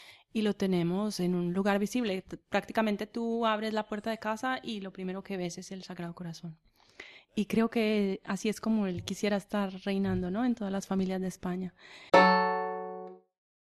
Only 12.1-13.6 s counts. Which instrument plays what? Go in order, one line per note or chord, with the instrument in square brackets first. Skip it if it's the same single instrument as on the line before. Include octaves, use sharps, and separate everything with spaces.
[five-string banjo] F#3 A4